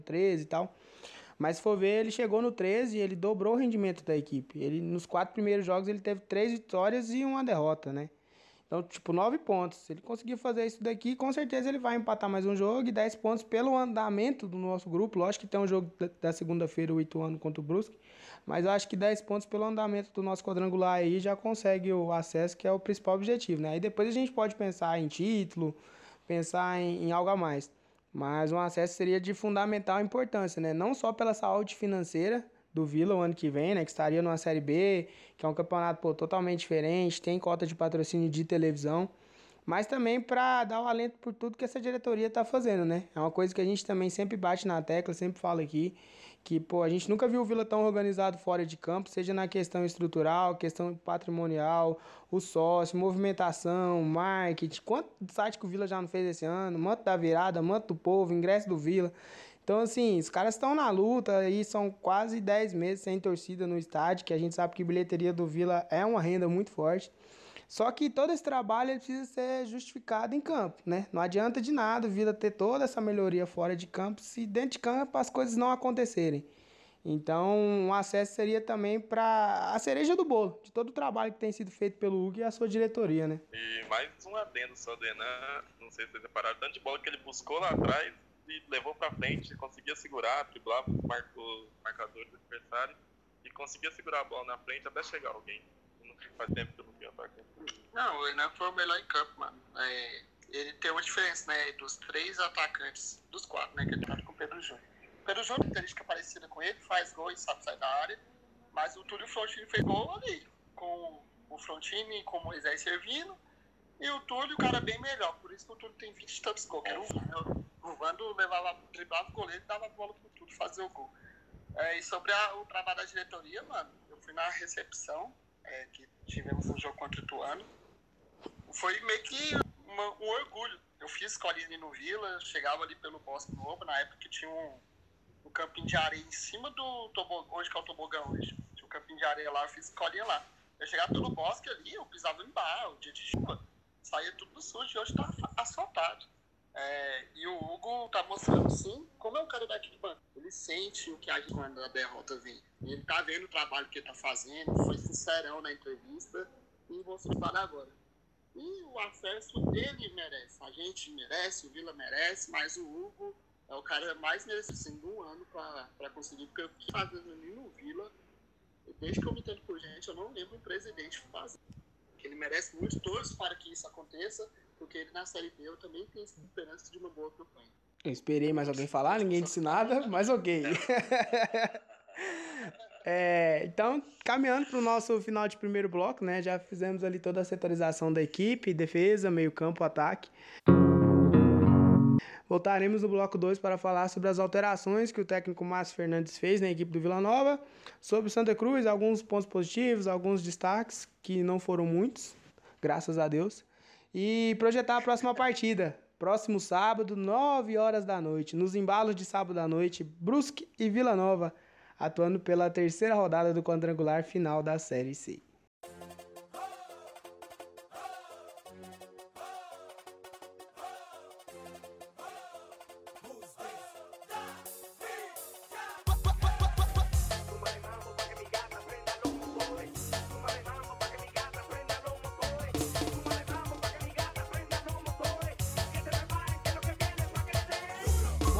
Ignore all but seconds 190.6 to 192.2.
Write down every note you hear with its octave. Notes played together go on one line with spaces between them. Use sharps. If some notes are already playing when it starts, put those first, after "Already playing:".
F#2 C#3 F3
G#2
F#2
F2
F#2 B2 D#3
F2
F#2
B2
A#2 C#3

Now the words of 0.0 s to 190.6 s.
13 e tal. Mas se for ver, ele chegou no 13 e ele dobrou o rendimento da equipe. Ele nos quatro primeiros jogos ele teve três vitórias e uma derrota, né? Então, tipo, 9 pontos. Se ele conseguir fazer isso daqui, com certeza ele vai empatar mais um jogo e 10 pontos pelo andamento do nosso grupo. Lógico que tem um jogo da segunda-feira, o Ituano contra o Brusque. Mas eu acho que 10 pontos pelo andamento do nosso quadrangular aí já consegue o acesso, que é o principal objetivo, né? Aí depois a gente pode pensar em título, pensar em, em algo a mais. Mas um acesso seria de fundamental importância, né? Não só pela saúde financeira, do Vila o ano que vem, né? Que estaria numa Série B, que é um campeonato pô, totalmente diferente, tem cota de patrocínio de televisão mas também para dar o alento por tudo que essa diretoria está fazendo, né? É uma coisa que a gente também sempre bate na tecla, sempre fala aqui, que pô, a gente nunca viu o Vila tão organizado fora de campo, seja na questão estrutural, questão patrimonial, o sócio, movimentação, marketing, quanto site que o Vila já não fez esse ano, manto da virada, manto do povo, ingresso do Vila. Então, assim, os caras estão na luta aí, são quase 10 meses sem torcida no estádio, que a gente sabe que bilheteria do Vila é uma renda muito forte. Só que todo esse trabalho precisa ser justificado em campo, né? Não adianta de nada o Vila ter toda essa melhoria fora de campo se dentro de campo as coisas não acontecerem. Então, um acesso seria também para a cereja do bolo, de todo o trabalho que tem sido feito pelo Hugo e a sua diretoria, né? E mais um adendo só do Enan, não sei se vocês repararam, tanto de bola que ele buscou lá atrás e levou para frente, conseguia segurar, driblava o marcador do adversário e conseguia segurar a bola na frente até chegar alguém faz tempo que eu não vi ataque. Não, ele não foi o melhor em campo, mano. É, ele tem uma diferença, né? Dos três atacantes, dos quatro, né? Que ele tá com o Pedro Júnior. O Pedro Júnior tem característica parecida com ele, faz gol e sabe sair da área. Mas o Túlio Frontini fez gol ali, com o Frontini, com o Moisés servindo. E o Túlio, o cara bem melhor. Por isso que o Túlio tem 20 e tantos gols. o Vando levava, driblava o goleiro e dava a bola pro Túlio fazer o gol. É, e sobre a, o trabalho da diretoria, mano, eu fui na recepção é, que tivemos um jogo contra o Ituano, foi meio que uma, um orgulho. Eu fiz escolinha no Vila, chegava ali pelo Bosque Novo, na época que tinha um, um campinho de areia em cima do tobogão, onde que é o tobogão hoje. Tinha um campinho de areia lá, eu fiz escolinha lá. Eu chegava pelo bosque ali, eu pisava em bar, o dia de chuva, saía tudo sujo e hoje tá asfaltado. É, e o Hugo tá mostrando sim como é um cara daqui de banco. Ele sente o que a gente quando a derrota vem. Ele tá vendo o trabalho que ele tá fazendo, foi sincerão na entrevista e vou falar agora. E o acesso ele merece, a gente merece, o Vila merece, mas o Hugo é o cara mais merecido um ano para conseguir, porque eu fiz fazendo ali no Vila, desde que eu me entendo por gente, eu não lembro um presidente fazer. Ele merece muito todos para que isso aconteça porque ele na Série B eu também tenho esperança de uma boa campanha. Eu esperei mais alguém falar, ninguém disse nada, mas ok. é, então, caminhando para o nosso final de primeiro bloco, né? Já fizemos ali toda a setorização da equipe, defesa, meio campo, ataque.